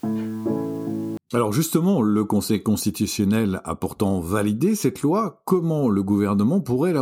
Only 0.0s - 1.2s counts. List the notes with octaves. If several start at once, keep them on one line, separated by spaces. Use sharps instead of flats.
A2
E3 A3 C#4 E4
A2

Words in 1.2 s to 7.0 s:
Alors justement, le Conseil constitutionnel a pourtant validé cette loi, comment le gouvernement pourrait la